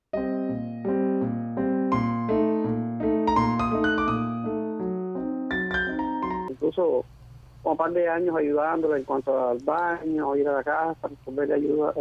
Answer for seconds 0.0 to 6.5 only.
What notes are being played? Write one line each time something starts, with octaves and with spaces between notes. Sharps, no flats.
G3 C4 D#5
A#2
G3 C4
A#2
G3 C4
A#2 C6
A3 D#4
A#2
A3 D#4
A#5
A#2 C6
D#6
A3 D#4
F#6
D6
A#2 D#6
A3 D#4
F#3
C4 D#4
F#3 A6
A6
G6
C4 D#4
A#5
F#3 C6
A#5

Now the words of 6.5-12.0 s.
incluso un par de años ayudándola en cuanto al baño, ir a la casa, resolverle ayuda,